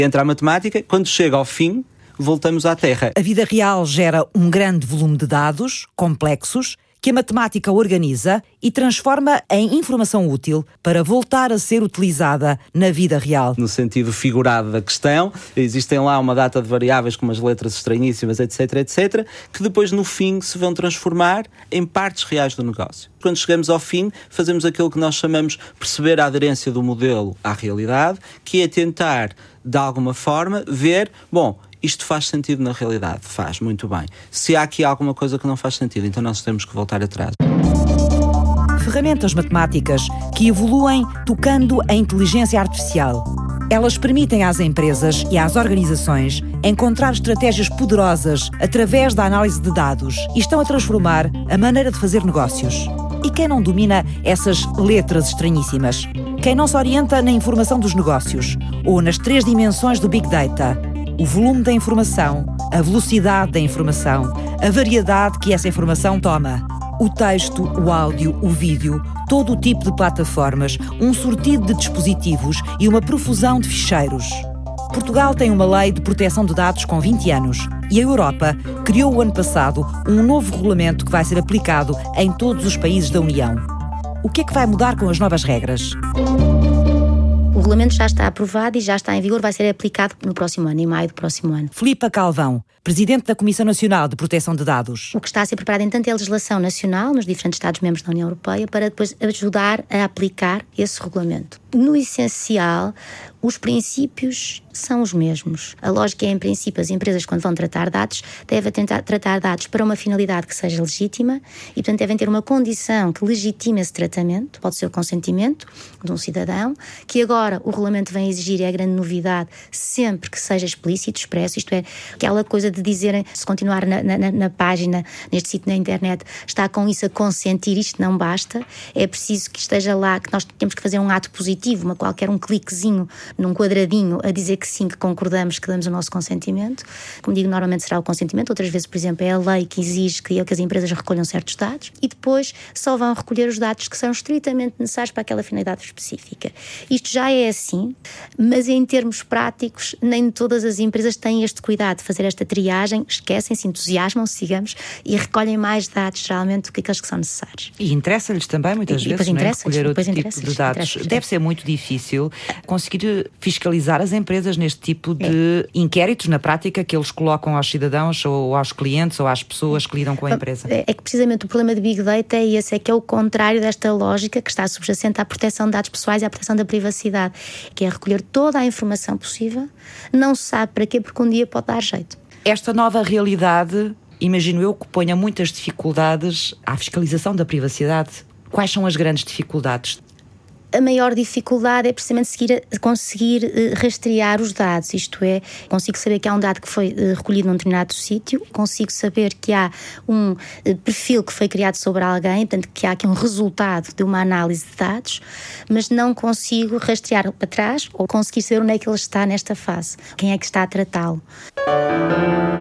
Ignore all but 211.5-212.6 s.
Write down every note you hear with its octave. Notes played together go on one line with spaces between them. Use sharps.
C#5
D3 D5
E2
F3
E2